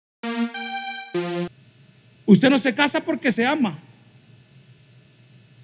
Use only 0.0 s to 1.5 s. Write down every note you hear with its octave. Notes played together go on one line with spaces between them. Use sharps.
A#3
G5
F3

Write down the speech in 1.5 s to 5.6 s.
usted no se casa porque se ama.